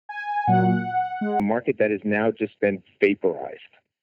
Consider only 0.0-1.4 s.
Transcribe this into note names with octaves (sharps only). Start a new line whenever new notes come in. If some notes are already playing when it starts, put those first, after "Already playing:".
G#5
A#2 F#3 F#5
G#3